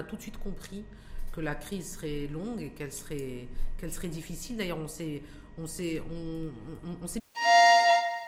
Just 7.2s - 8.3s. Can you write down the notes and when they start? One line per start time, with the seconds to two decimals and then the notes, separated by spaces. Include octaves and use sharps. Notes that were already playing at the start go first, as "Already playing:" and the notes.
7.39 F5 A#5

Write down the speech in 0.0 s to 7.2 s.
tout de suite compris que la crise serait longue et qu'elle serait, qu'elle serait difficile. D'ailleurs, on s'est, on, s'est, on, s'est